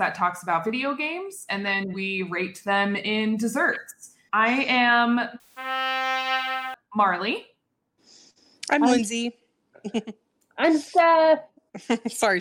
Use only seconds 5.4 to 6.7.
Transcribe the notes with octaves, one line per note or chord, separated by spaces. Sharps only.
C4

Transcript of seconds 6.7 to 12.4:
Marley. I'm, I'm- Lindsay. I'm Steph. Sorry,